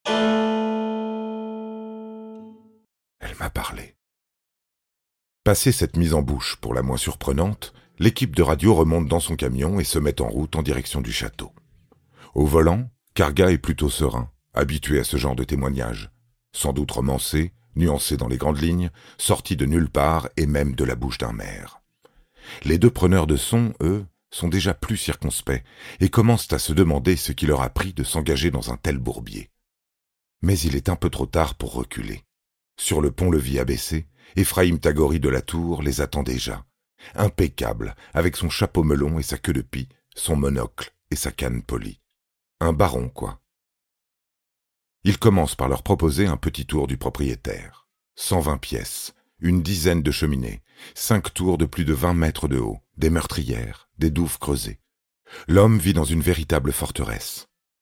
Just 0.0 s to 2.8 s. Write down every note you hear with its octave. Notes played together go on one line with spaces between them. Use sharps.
A3 F4 B4 D5 G#5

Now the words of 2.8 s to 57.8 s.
Elle m'a parlé⁇ Passé cette mise en bouche pour la moins surprenante, l'équipe de radio remonte dans son camion et se met en route en direction du château. Au volant, Carga est plutôt serein, habitué à ce genre de témoignages, sans doute romancé, nuancé dans les grandes lignes, sorti de nulle part et même de la bouche d'un maire. Les deux preneurs de son, eux, sont déjà plus circonspects et commencent à se demander ce qui leur a pris de s'engager dans un tel bourbier. Mais il est un peu trop tard pour reculer. Sur le pont-levis abaissé, Ephraim Tagori de la Tour les attend déjà, impeccable, avec son chapeau melon et sa queue de pie, son monocle et sa canne polie. Un baron, quoi. Il commence par leur proposer un petit tour du propriétaire. Cent vingt pièces, une dizaine de cheminées, cinq tours de plus de vingt mètres de haut, des meurtrières, des douves creusées. L'homme vit dans une véritable forteresse.